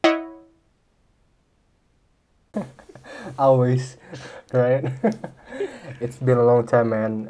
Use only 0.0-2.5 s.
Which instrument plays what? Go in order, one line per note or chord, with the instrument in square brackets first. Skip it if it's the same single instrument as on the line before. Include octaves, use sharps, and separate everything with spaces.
[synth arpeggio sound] E4 C#5 D#5 F#5